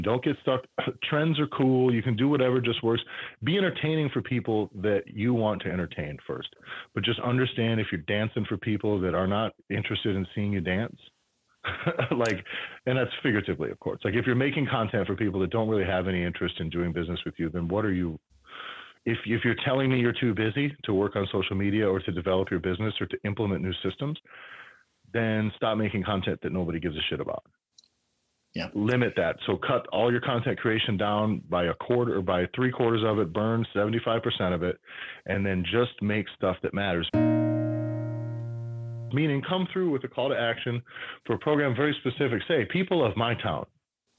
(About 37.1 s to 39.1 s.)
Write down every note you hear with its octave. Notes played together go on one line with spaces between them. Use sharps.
A#2 D#4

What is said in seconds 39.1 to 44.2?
Meaning come through with a call to action for a program very specific. Say, people of my town,